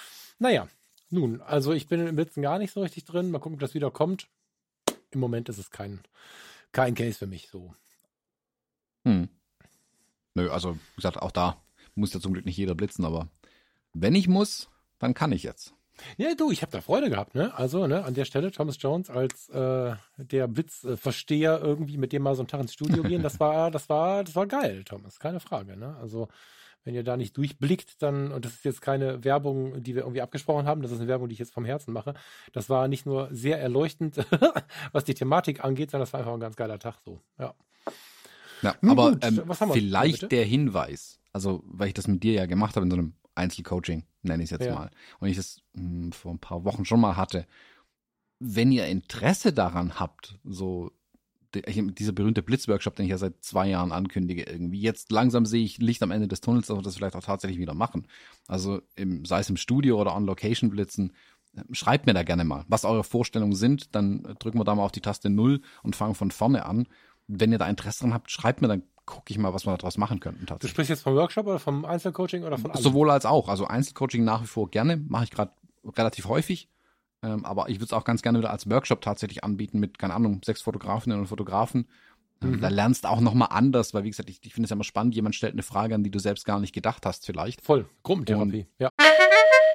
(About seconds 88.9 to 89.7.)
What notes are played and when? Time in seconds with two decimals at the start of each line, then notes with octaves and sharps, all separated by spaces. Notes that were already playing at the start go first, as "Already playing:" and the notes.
88.99 D4
89.03 D#4 D#5
89.19 F#4
89.31 G4
89.35 A4
89.52 C5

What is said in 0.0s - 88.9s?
Naja, nun, also ich bin im Blitzen gar nicht so richtig drin. Mal gucken, ob das wieder kommt. Im Moment ist es kein, kein Case für mich so. Hm. Nö, also wie gesagt, auch da muss ja zum Glück nicht jeder blitzen, aber wenn ich muss, dann kann ich jetzt. Ja, du, ich habe da Freude gehabt, ne? Also, ne, an der Stelle Thomas Jones als äh, der Blitzversteher irgendwie, mit dem mal so einen Tag ins Studio gehen, das war, das war, das war geil, Thomas, keine Frage, ne? Also wenn ihr da nicht durchblickt, dann, und das ist jetzt keine Werbung, die wir irgendwie abgesprochen haben, das ist eine Werbung, die ich jetzt vom Herzen mache. Das war nicht nur sehr erleuchtend, was die Thematik angeht, sondern das war einfach ein ganz geiler Tag so. Ja. Ja, Nun aber gut, ähm, vielleicht hier, der Hinweis, also weil ich das mit dir ja gemacht habe in so einem Einzelcoaching, nenne ich es jetzt ja. mal, und ich das mh, hm, vor ein paar Wochen schon mal hatte. Wenn ihr Interesse daran habt, so dieser berühmte Blitzworkshop, den ich ja seit zwei Jahren ankündige, irgendwie. Jetzt langsam sehe ich Licht am Ende des Tunnels, dass wir das vielleicht auch tatsächlich wieder machen. Also im, sei es im Studio oder on Location blitzen, schreibt mir da gerne mal, was eure Vorstellungen sind. Dann drücken wir da mal auf die Taste Null und fangen von vorne an. Wenn ihr da Interesse dran habt, schreibt mir, dann gucke ich mal, was wir daraus machen könnten. Du sprichst jetzt vom Workshop oder vom Einzelcoaching oder von allem? Sowohl als auch. Also Einzelcoaching nach wie vor gerne, mache ich gerade relativ häufig. Ähm, aber ich würde es auch ganz gerne wieder als Workshop tatsächlich anbieten mit, keine Ahnung, sechs Fotografinnen und Fotografen. Ähm, mhm. Da lernst du auch nochmal anders, weil wie gesagt, ich, ich finde es ja immer spannend, jemand stellt eine Frage an, die du selbst gar nicht gedacht hast vielleicht. Voll, Gruppentherapie, ja.